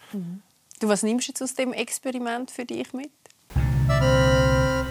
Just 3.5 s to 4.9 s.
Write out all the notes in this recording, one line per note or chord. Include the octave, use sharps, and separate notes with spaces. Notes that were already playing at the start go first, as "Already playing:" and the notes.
C2 A#2 D3
D5 E5 E6
C4 B5 F6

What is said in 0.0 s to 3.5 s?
Mhm. Du, was nimmst du jetzt aus dem Experiment für dich mit?